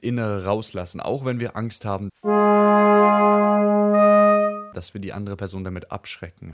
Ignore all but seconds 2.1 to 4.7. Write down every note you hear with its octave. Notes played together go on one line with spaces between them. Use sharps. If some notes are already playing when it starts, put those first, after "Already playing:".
G#3 F4 G#4
D#5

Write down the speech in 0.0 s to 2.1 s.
Innere rauslassen, auch wenn wir Angst haben,